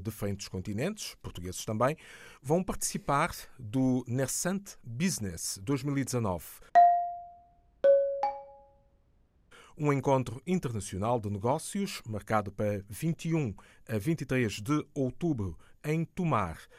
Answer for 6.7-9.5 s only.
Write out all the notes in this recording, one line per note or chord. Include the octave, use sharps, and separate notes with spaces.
F5
C#5
G#5